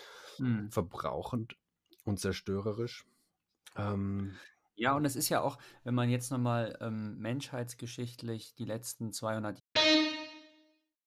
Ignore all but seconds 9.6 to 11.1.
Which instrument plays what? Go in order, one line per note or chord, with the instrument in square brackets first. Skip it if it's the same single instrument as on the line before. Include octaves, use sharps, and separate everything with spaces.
[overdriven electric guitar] D#4